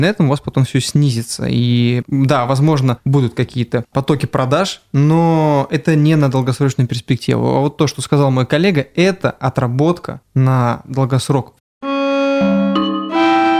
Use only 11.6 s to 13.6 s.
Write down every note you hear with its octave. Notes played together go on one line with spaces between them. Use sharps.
C#4
G3
D#4 D#6 F#7
E4 G5